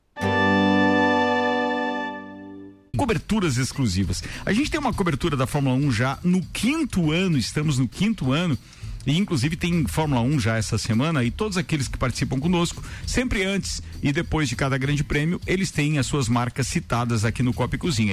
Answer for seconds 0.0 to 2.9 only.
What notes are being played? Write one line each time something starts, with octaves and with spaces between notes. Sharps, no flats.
G2 A#3 B3 G4 D5 A5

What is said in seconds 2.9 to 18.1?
coberturas exclusivas. A gente tem uma cobertura da Fórmula 1 já no quinto ano, estamos no quinto ano. E inclusive tem Fórmula 1 já essa semana e todos aqueles que participam conosco, sempre antes e depois de cada grande prêmio, eles têm as suas marcas citadas aqui no Copa e Cozinha.